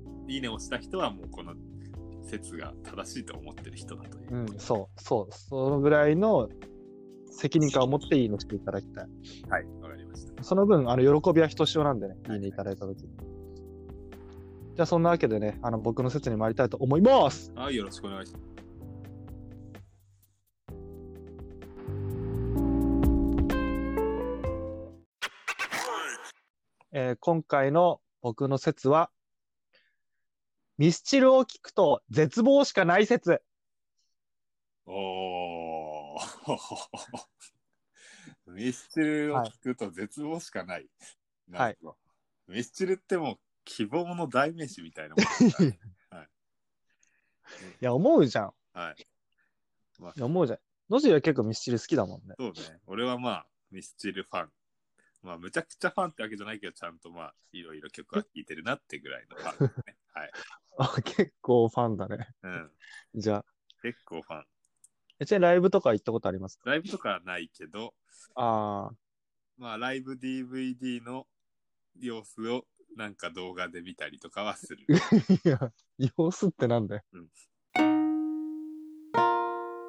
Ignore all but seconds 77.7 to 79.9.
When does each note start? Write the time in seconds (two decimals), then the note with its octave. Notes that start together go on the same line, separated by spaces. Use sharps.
77.76 D#4 F#5
79.14 F4 A#4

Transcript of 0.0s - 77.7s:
いいねを押した人はもうこの説が正しいと思ってる人だという。うん、そう、そう。そのぐらいの責任感を持っていいねしていただきたい。はい、わかりました。その分、あの、喜びはひとしおなんでね、いいねいただいたとき。じゃあ、そんなわけでね、あの、僕の説に参りたいと思います。はい、よろしくお願いします。えー今回の僕の説は、ミスチルを聞くと絶望しかない説。おー。ミスチルを聞くと絶望しかない。なるほどミスチルってもう希望の代名詞みたいなもんだねいや、思うじゃん。はい。まあいや、思うじゃん。ノジは結構ミスチル好きだもんね。そうね。俺はまあ、ミスチルファン。まあ、むちゃくちゃファンってわけじゃないけど、ちゃんとまあ、いろいろ曲は聴いてるなってぐらいのファンですね。はい。あ結構ファンだね。うん。じゃあ、結構ファン。えちなみにライブとか行ったことありますか？ライブとかはないけど、ああ、まあ、ライブ DVD の 様子をなんか動画で見たりとかはする。いや、様子ってなんだよ。